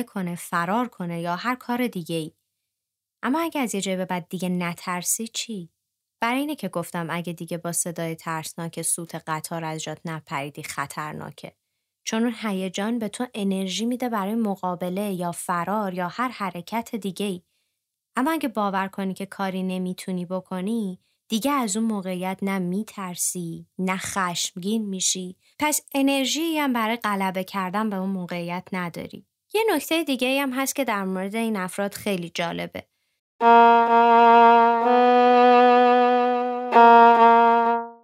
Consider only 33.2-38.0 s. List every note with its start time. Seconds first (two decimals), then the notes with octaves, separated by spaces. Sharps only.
33.42 A#3
33.90 A#3
34.83 B3
36.72 A#3
37.19 A#3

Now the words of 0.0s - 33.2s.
کنه، فرار کنه یا هر کار دیگه ای. اما اگه از یه جای به بعد دیگه نترسی چی؟ برای اینه که گفتم اگه دیگه با صدای ترسناک سوت قطار از جات نپریدی خطرناکه. چون اون هیجان به تو انرژی میده برای مقابله یا فرار یا هر حرکت دیگه ای. اما اگه باور کنی که کاری نمی‌تونی بکنی دیگه از اون موقعیت نه میترسی نه خشمگین میشی پس انرژی هم برای غلبه کردن به اون موقعیت نداری. یه نکته دیگه هم هست که در مورد این افراد خیلی جالبه.